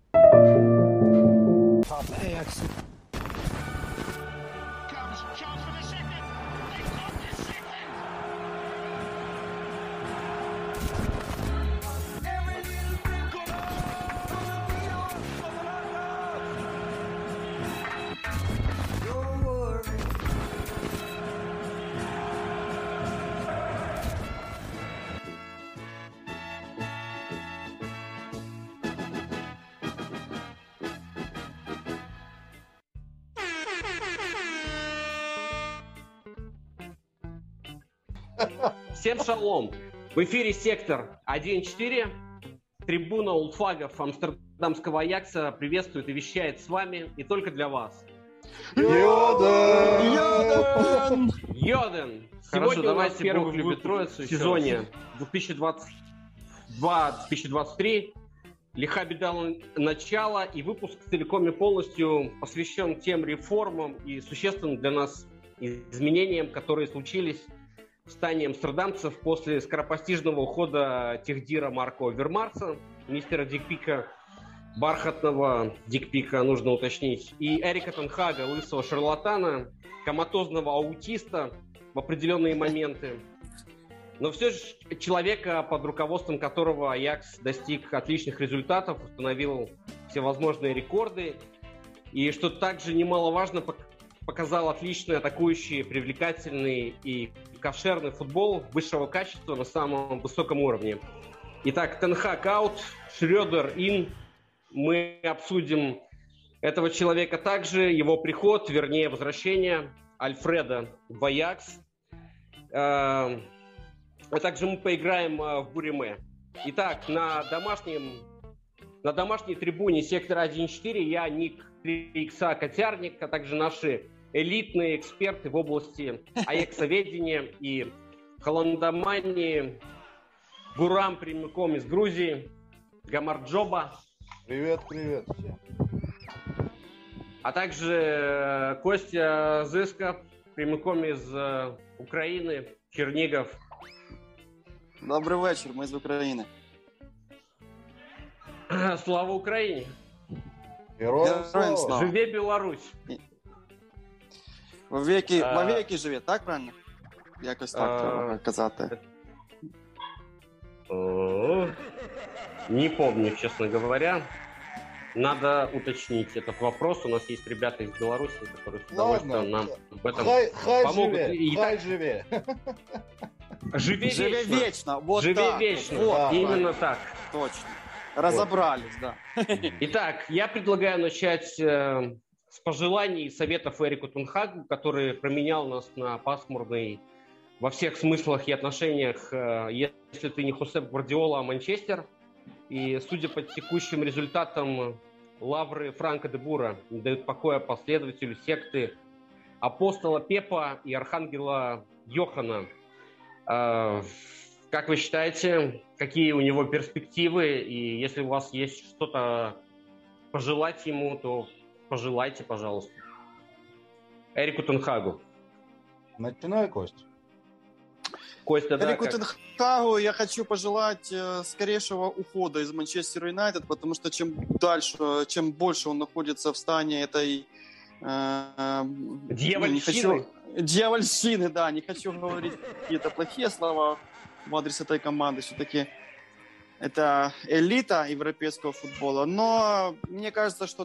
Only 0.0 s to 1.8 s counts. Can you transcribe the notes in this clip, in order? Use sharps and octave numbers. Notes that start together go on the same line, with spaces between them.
E5
D#5
A#2 D5
A#2
F3
A2
A2
F3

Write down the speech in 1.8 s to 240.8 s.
top. Ajax. Всем шалом! В эфире сектор 1.4. Трибуна улфагов Амстердамского Аякса приветствует и вещает с вами и только для вас. Йоден! Йоден! Хорошо, Сегодня у нас давайте первый выпуск Троицы в сезоне 2022-2023. Лиха беда начала, и выпуск целиком и полностью посвящен тем реформам и существенным для нас изменениям, которые случились в стане амстердамцев после скоропостижного ухода техдира Марко Вермарса, мистера Дикпика, бархатного Дикпика, нужно уточнить, и Эрика Тенхага, лысого шарлатана, коматозного аутиста в определенные моменты. Но все же человека, под руководством которого Аякс достиг отличных результатов, установил всевозможные рекорды. И что также немаловажно, показал отличный атакующий, привлекательный и кошерный футбол высшего качества на самом высоком уровне. Итак, Тенхак аут, Шредер ин. Мы обсудим этого человека также, его приход, вернее, возвращение Альфреда в Аякс. Э, а также мы поиграем э, в Буриме. Итак, на домашнем на домашней трибуне сектора 1.4 я, Ник 3 икса Котярник, а также наши элитные эксперты в области аексоведения и холандомании. Гурам прямиком из Грузии, Гамарджоба, Привет, привет всем. а также э, Костя Зыска прямиком из э, Украины, Чернигов. Добрий вечір, ми з України. Слава Украине! Героям слава. Живе Беларусь! Вовеки, А. вовеки живе, так правильно? Якось так А. треба казати. Не помню, честно говоря. Надо уточнить этот вопрос. У нас есть ребята из Беларуси, которые с удовольствием нам в этом Хай, хай помогут. живе, И хай так, живе. живе, Живе вечно. вечно, вот Живе так. вечно. Вот, Да, Именно так. точно. Разобрались, да. Итак, я предлагаю начать э, с пожеланий и советов Эрику Тунхагу, который променял нас на пасмурный во всех смыслах и отношениях, э, если ты не Хосеп Гвардиола, а Манчестер. И судя по текущим результатам, лавры Франка де Бура не дают покоя последователю секты апостола Пепа и архангела Йохана. Э, Как вы считаете, какие у него перспективы? И если у вас есть что-то пожелать ему, то пожелайте, пожалуйста. Эрику Тенхагу. Начинай, Кость. Костя, да, Эрику как- Тенхагу я хочу пожелать э, скорейшего ухода из Манчестер Юнайтед, потому что чем дальше, чем больше он находится в стане этой э, не Дьявольщины. хочу дьявольщины, да, не хочу говорить какие-то плохие слова в адрес этой команды. Все-таки это элита европейского футбола. Но мне кажется, что